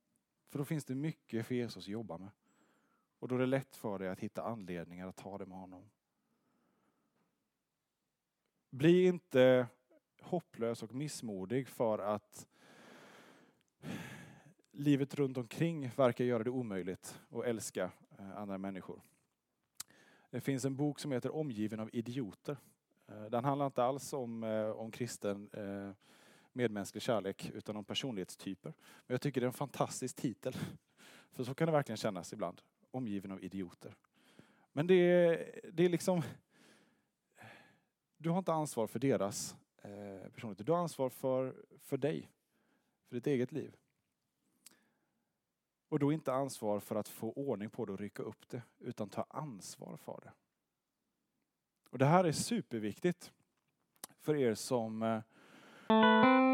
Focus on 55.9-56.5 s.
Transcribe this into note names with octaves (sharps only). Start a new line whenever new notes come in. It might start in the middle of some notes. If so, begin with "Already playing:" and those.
Already playing: A3
B4
C4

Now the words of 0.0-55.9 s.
För då finns det mycket för Jesus att jobba med. Och då är det lätt för dig att hitta anledningar att ta det med honom. Bli inte hopplös och missmodig för att livet runt omkring verkar göra det omöjligt att älska eh, andra människor. Det finns en bok som heter Omgiven av idioter. Eh, den handlar inte alls om, eh, om kristen medmänsklig kärlek utan om personlighetstyper. Men jag tycker det är en fantastisk titel. För så kan det verkligen kännas ibland. Omgiven av idioter. Men det är, det är liksom... Du har inte ansvar för deras personlighet. Du har ansvar för, för dig. För ditt eget liv. Och då inte ansvar för att få ordning på det och rycka upp det, utan ta ansvar för det. Och Det här är superviktigt för er som, eh,